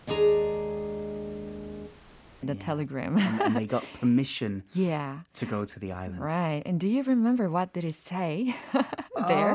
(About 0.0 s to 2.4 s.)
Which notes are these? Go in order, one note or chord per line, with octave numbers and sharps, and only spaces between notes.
D#2 G#3 D4 G#4 A#5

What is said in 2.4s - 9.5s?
the yeah. telegram. and, and they got permission yeah. to go to the island. Right. And do you remember what did it say there?